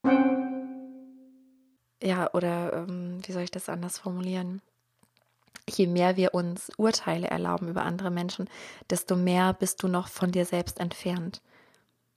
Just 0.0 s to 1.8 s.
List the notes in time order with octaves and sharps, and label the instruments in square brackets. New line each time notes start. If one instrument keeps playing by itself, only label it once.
[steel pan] C4 C#4 C5 F#5 G5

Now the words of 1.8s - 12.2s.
ja, oder ähm, wie soll ich das anders formulieren? Je mehr wir uns Urteile erlauben über andere Menschen, desto mehr bist du noch von dir selbst entfernt.